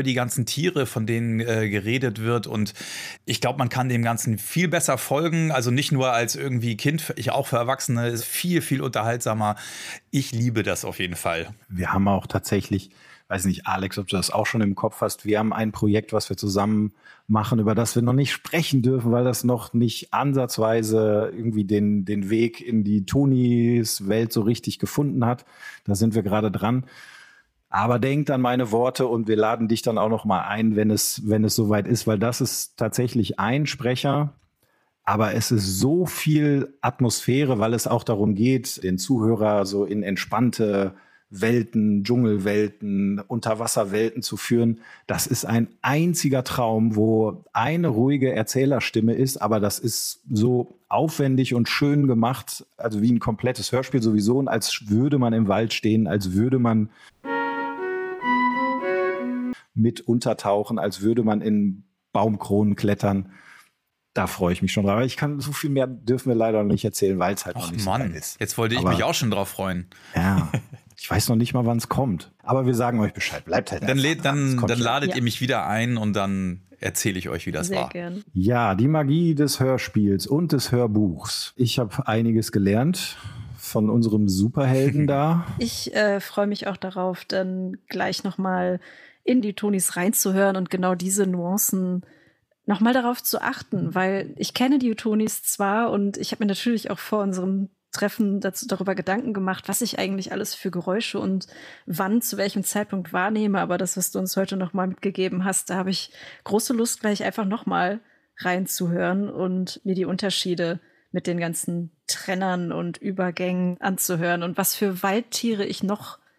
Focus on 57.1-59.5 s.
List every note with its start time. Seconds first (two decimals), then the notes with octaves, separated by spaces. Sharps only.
57.25 C#4 A#4
57.79 F#4
58.22 B3 B5
58.53 C4 B5
58.81 F#4 C#5
59.18 B3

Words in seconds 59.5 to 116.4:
mit untertauchen, als würde man in Baumkronen klettern da freue ich mich schon drauf. Aber ich kann so viel mehr dürfen wir leider noch nicht erzählen, weil es halt Och, noch nicht Mann, so ist. Jetzt wollte ich Aber, mich auch schon drauf freuen. Ja. Ich weiß noch nicht mal, wann es kommt. Aber wir sagen euch Bescheid. Bleibt halt Dann, lädt, dann, dann ladet ja. ihr mich wieder ein und dann erzähle ich euch, wie das Sehr war. Gern. Ja, die Magie des Hörspiels und des Hörbuchs. Ich habe einiges gelernt von unserem Superhelden da. Ich äh, freue mich auch darauf, dann gleich nochmal in die Tonis reinzuhören und genau diese Nuancen nochmal darauf zu achten, weil ich kenne die Tonis zwar und ich habe mir natürlich auch vor unserem Treffen dazu, darüber Gedanken gemacht, was ich eigentlich alles für Geräusche und wann, zu welchem Zeitpunkt wahrnehme. Aber das, was du uns heute nochmal mitgegeben hast, da habe ich große Lust, gleich einfach nochmal reinzuhören und mir die Unterschiede mit den ganzen Trennern und Übergängen anzuhören und was für Waldtiere ich noch